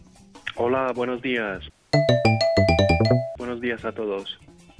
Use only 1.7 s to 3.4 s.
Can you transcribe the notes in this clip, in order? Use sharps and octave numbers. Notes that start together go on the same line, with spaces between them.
D3 E5
B2 D5
A2 G5
E5
G2 E5
E2 G5
G2 D5
E2 G5
A2
E5
B2